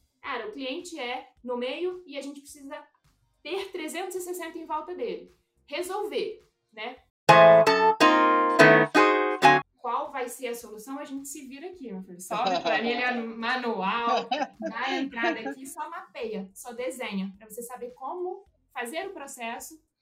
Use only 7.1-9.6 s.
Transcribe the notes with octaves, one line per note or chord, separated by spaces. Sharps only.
A2 E3 G#3 A3 C5 G#5
F#2 A4 A5
A#3 C4 D#4 F4
D#3 A3 B3 C#4 E4
D#4 F#4 G#4 C5
D3 F#3 C4 F#4 F5 G#5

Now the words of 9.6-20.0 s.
Qual vai ser a solução? A gente se vira aqui, meu filho. Sobe planilha manual, dá a entrada aqui, só mapeia, só desenha, para você saber como fazer o processo